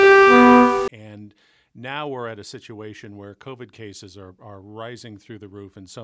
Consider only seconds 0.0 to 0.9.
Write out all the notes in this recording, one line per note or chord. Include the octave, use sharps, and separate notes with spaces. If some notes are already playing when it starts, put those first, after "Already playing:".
Already playing: G4
B3